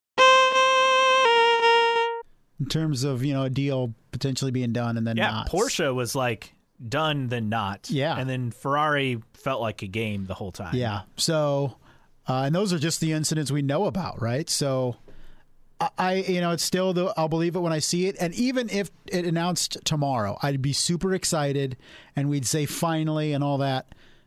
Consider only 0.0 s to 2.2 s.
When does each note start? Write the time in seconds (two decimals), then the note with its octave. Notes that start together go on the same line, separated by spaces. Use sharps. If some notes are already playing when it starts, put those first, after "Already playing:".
0.18 C5
0.54 C5
1.26 A#4
1.61 A#4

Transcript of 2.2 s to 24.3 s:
in terms of you know a deal potentially being done and then Yeah, not. Porsche was like done then not. Yeah. And then Ferrari felt like a game the whole time. Yeah. So, uh, and those are just the incidents we know about, right? So, I, you know, it's still the I'll believe it when I see it, and even if it announced tomorrow, I'd be super excited, and we'd say finally and all that.